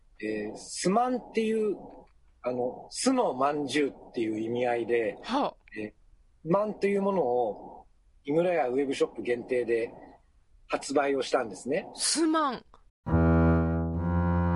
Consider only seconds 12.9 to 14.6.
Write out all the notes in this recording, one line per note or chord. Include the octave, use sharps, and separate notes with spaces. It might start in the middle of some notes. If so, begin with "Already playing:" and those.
E2
F2